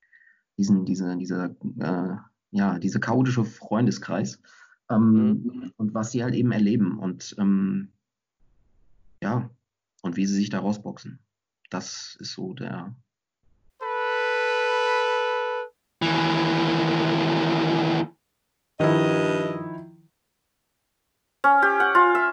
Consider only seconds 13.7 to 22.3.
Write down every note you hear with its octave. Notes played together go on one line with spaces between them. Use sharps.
A4 B4
D#2 E3
G2 D#3 F3 E4 D#5
C#4
G4
F#5
F4
E5